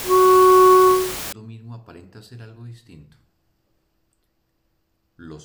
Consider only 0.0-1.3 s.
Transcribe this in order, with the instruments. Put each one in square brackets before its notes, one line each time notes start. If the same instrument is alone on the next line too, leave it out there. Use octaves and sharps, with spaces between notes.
[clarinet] F#4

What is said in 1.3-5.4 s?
lo mismo aparenta ser algo distinto. Los